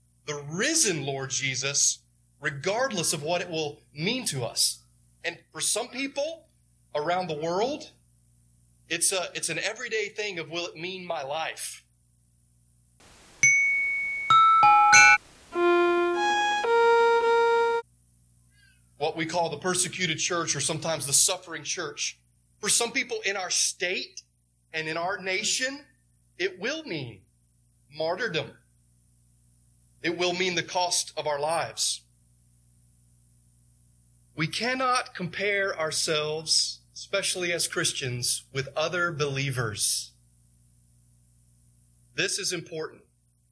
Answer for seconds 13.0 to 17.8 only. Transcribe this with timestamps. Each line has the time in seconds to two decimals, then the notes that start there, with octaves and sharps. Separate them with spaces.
13.43 C#7
14.30 E6
14.63 G#5
14.93 F#6 C#7 D7 E7
15.55 F4
16.16 G#5
16.67 A#4
17.24 A#4